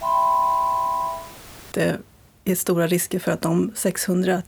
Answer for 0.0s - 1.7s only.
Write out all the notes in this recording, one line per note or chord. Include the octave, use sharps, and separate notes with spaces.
E5 G5 B5 C6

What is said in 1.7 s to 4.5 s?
det är stora risker för att de 600